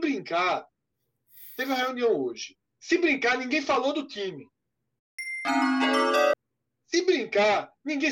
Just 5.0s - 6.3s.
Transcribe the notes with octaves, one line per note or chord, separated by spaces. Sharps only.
C7
C4 C#4 D#4 A#5 F#6
C#6
D#4 F4 A4 C#5 D#5
D6 E6 B6
C#5 D5 F#5 D#6 E7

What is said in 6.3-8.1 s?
Se brincar, ninguém